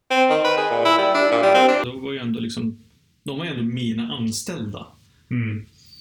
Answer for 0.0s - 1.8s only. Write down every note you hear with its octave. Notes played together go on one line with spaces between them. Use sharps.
C4
D#3
B4
G#4
A#2
E4
G3
D4
A#2
G3
C4
D4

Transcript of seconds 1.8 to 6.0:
då var ju ändå liksom, de var ju ändå mina anställda. Mm.